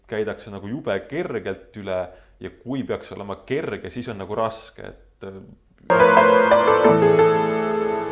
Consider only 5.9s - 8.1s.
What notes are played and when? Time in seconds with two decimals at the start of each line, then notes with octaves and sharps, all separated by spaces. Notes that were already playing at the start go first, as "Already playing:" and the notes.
Already playing: A2 F3 A#4 C5 C#5
6.00 B4
6.17 C5
6.51 D5
6.67 A4
6.84 A2 E3 A4
7.02 G#4
7.19 A4